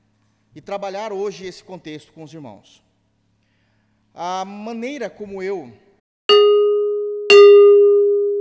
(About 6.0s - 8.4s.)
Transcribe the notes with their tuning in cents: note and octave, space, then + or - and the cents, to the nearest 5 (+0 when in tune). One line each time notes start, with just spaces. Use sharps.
G#4 -5
G#4 -35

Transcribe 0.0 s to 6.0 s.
e trabalhar hoje esse contexto com os irmãos. A maneira como eu,